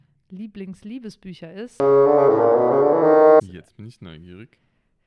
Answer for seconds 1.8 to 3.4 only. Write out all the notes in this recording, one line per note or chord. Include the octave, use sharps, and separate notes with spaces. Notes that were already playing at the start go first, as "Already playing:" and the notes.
Already playing: C#3
D3
C#3
A2
A#2
B2
C#3
D3
E3
D#3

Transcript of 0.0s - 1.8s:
Lieblingsliebesbücher ist.